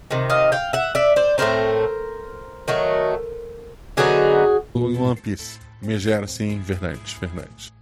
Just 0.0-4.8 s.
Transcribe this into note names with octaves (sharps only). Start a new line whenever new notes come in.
C3 D#3
D#5 F5
F5 G5
E5 F#5
D5 E5
C5 D5
A2 F#3 A3 C4 A#4 C5
D#3 F#3 A3
D3 F#3 B3 D#4 F#4 G#4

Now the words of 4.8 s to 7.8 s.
do One Piece. Megera, sim, verdade, verdade.